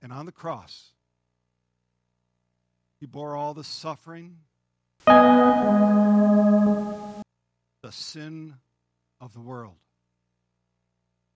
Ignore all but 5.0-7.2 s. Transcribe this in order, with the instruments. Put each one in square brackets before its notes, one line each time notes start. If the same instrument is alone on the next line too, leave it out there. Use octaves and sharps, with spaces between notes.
[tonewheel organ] B3 [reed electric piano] D#5 G#5
[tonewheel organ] G#3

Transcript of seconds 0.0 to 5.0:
And on the cross, he bore all the suffering,